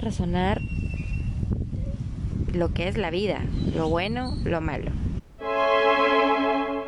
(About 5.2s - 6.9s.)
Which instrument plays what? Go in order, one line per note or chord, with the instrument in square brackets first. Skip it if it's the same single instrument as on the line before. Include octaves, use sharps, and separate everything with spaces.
[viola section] C#4 A4 E5 G#5 C6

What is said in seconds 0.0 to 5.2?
razonar lo que es la vida, lo bueno, lo malo.